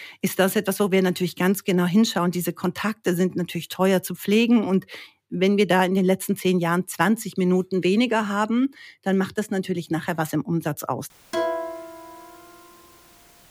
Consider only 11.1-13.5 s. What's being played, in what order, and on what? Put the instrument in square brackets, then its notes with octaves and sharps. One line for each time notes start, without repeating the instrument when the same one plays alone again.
[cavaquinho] E4 [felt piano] F4 B4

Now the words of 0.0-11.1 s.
ist das etwas, wo wir natürlich ganz genau hinschauen. Diese Kontakte sind natürlich teuer zu pflegen und wenn wir da in den letzten zehn Jahren 20 Minuten weniger haben, dann macht das natürlich nachher was im Umsatz aus.